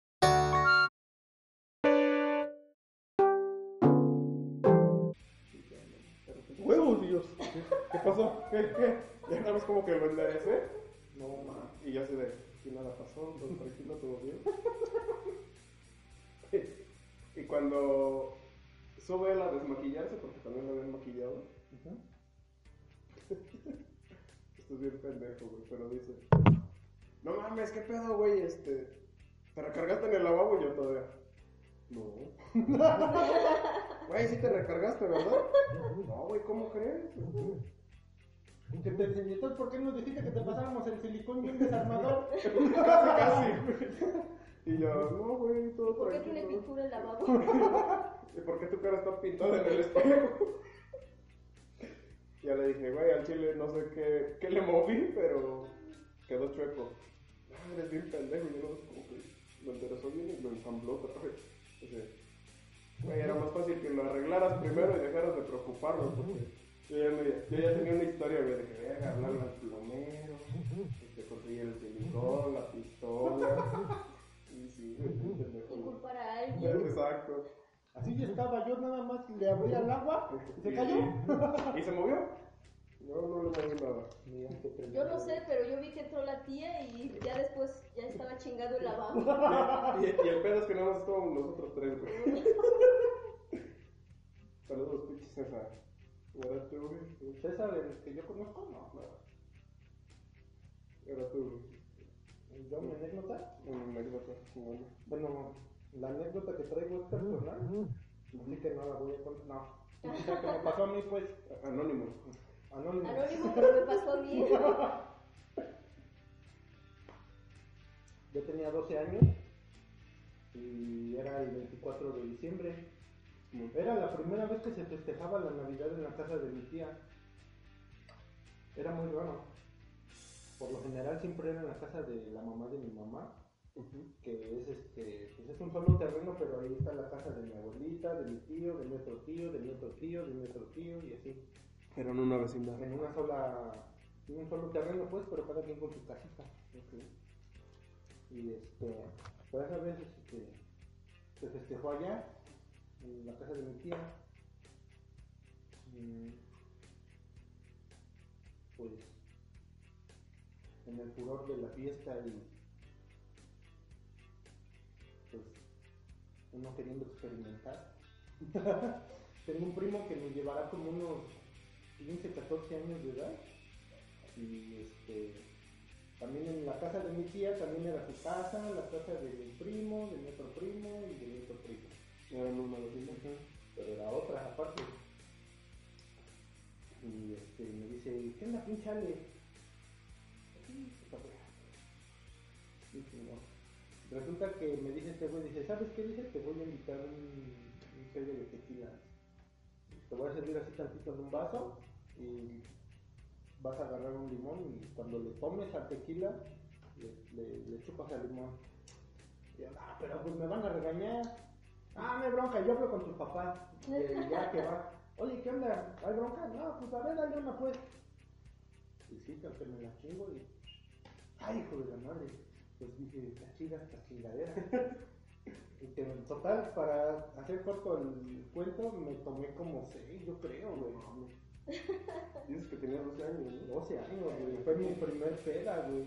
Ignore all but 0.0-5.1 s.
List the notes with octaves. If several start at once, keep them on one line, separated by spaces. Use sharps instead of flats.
D2 F#4 D5
C#6 A#6
F6
D4 B4 C#5 D5
G4
D3 B3 C#4 F4
E3 F3 G3 G4 A4 C5